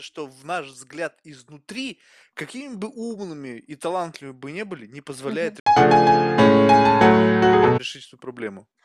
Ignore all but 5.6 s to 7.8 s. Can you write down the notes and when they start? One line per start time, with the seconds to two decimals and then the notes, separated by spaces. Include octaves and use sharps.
5.66 G#5
5.76 C#3 F3 A3 D4 F#5
5.91 G#5
6.07 G#5
6.38 A2 G#3 C#4
6.69 G#5
6.85 A5
7.01 A2 F#3 A3 F#5
7.42 F#4
7.53 G#4
7.62 B2 A4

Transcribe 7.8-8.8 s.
решить эту проблему.